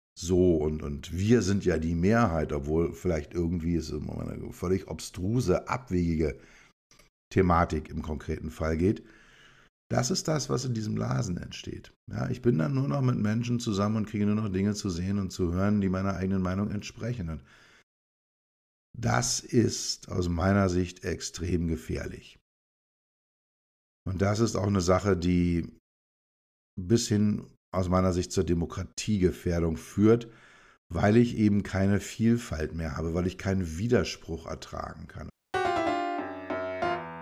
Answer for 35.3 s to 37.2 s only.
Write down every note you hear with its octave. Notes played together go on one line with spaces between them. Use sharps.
F#4 G4
F4
E4
D4 F4
F#2
F#2
E2 F4